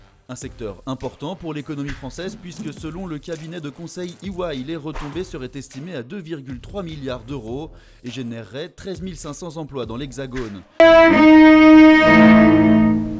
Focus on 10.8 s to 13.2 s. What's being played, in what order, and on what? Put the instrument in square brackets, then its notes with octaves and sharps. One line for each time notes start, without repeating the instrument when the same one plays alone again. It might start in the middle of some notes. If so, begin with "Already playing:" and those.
Already playing: [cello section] E4
D#4
A2 E3 A3